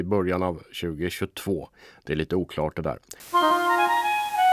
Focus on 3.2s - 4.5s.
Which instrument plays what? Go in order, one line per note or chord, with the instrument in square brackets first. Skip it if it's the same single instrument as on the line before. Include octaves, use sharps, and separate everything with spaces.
[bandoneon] F4 [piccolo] C6
[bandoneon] D#4
F4
[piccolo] A#5
G#5
A#5
G#5
G#5
F#5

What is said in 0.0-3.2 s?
i början av 2022. Det är lite oklart det där.